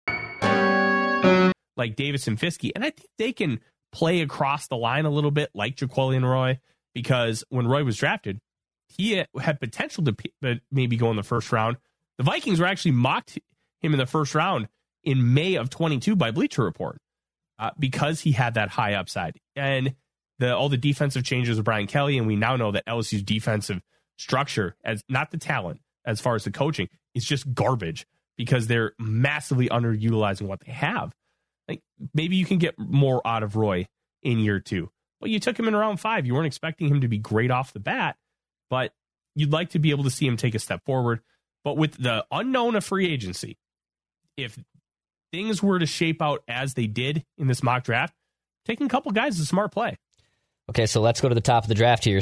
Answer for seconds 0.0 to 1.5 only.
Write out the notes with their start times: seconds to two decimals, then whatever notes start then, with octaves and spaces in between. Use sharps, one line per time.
0.08 C#7
0.42 G3 B3 C#4 C#5
1.24 F#3 C#4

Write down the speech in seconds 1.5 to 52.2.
like Davis and Fiske, and I think they can play across the line a little bit like Jaquelin Roy, because when Roy was drafted, he had potential to maybe go in the first round. The Vikings were actually mocked him in the first round in May of 22 by Bleacher Report uh, because he had that high upside. And the all the defensive changes with Brian Kelly, and we now know that LSU's defensive structure as not the talent as far as the coaching is just garbage because they're massively underutilizing what they have. Like maybe you can get more out of Roy in year two, but you took him in round five. You weren't expecting him to be great off the bat, but you'd like to be able to see him take a step forward. But with the unknown of free agency, if things were to shape out as they did in this mock draft, taking a couple guys is a smart play. Okay, so let's go to the top of the draft here.